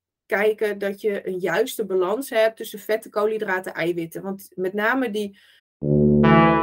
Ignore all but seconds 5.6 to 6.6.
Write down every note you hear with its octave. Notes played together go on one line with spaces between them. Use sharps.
D2
E3